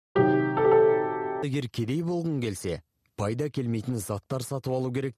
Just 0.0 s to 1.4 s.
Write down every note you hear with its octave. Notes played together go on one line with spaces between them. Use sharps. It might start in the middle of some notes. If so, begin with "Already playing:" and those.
C3 D#3 F#3 G4
A4
G4
A4